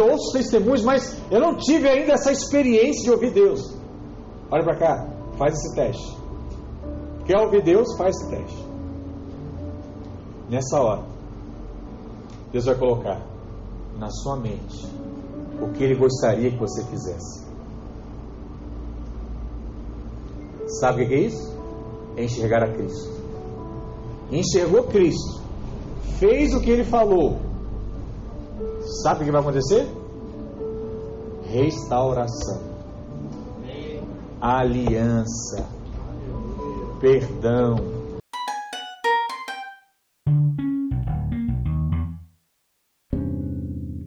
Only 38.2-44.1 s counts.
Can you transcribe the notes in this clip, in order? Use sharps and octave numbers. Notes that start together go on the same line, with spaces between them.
B5
G#5
F#5
A#4
C6
G5
D3
C#4
B1
D1
A#3
B1
D#2
E2
E2 G2 C3 C#4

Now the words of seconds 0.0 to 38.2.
eu ouço os testemunhos, mas eu não tive ainda essa experiência de ouvir Deus. Olha para cá, faz esse teste. Quer ouvir Deus? Faz esse teste. Nessa hora, Deus vai colocar na sua mente o que Ele gostaria que você fizesse. Sabe o que é isso? É enxergar a Cristo. Enxergou Cristo, fez o que Ele falou. Sabe o que vai acontecer? Restauração, aliança, perdão,